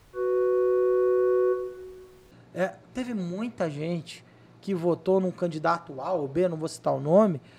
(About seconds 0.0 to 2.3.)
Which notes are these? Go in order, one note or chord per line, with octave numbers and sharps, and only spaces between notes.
F#4 B4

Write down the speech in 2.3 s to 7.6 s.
é, teve muita gente que votou num candidato A ou B, não vou citar o nome,